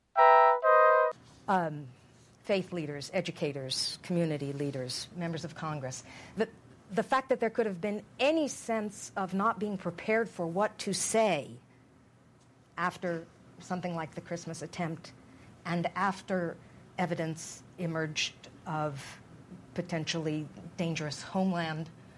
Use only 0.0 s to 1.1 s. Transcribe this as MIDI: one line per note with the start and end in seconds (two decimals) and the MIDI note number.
0.17 0.53 71
0.17 0.53 76
0.17 0.53 79
0.17 0.53 82
0.63 1.07 71
0.63 1.07 72
0.63 1.07 75